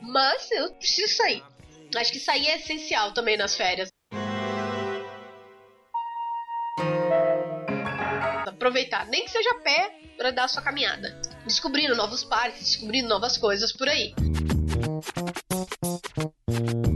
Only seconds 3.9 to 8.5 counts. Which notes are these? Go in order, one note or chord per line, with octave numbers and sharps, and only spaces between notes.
G#2 G#3 A#3 F#4 G4 B4 C5 E5
A#5
D#3 F3 D#5
E5
C#3 G#3 D7
C#6 G#6 D7 E7
F#1 G#4
E5 A#5 D#6 F6 C#7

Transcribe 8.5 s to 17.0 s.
Aproveitar, nem que seja a pé, pra dar a sua caminhada. Descobrindo novos parques, descobrindo novas coisas por aí.